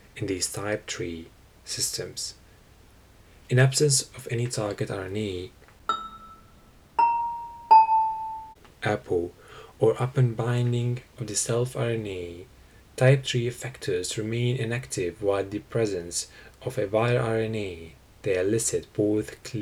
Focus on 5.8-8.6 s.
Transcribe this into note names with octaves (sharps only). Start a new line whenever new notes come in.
E6
A#5
A5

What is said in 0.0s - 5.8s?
in these type 3 systems. In absence of any target RNA,